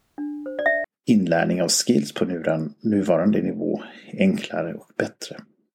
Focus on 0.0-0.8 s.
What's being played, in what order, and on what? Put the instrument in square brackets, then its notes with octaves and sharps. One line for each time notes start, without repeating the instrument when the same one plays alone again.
[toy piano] D4
C5
D5
E5